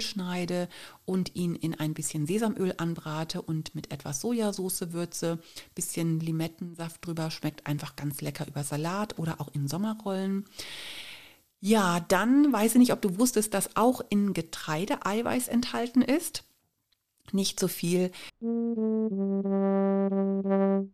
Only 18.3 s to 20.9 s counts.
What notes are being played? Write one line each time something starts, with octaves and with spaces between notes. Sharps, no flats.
A#3
A3
G3
G3
G3
G3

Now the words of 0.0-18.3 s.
schneide und ihn in ein bisschen Sesamöl anbrate und mit etwas Sojasauce würze. Bisschen Limettensaft drüber, schmeckt einfach ganz lecker über Salat oder auch in Sommerrollen. Ja, dann weiß ich nicht, ob du wusstest, dass auch in Getreide Eiweiß enthalten ist. Nicht so viel